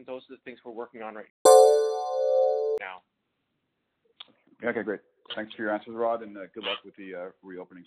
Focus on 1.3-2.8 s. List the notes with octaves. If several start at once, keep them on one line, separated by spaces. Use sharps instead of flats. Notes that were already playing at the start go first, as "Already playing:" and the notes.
A4 C5 D5 F#5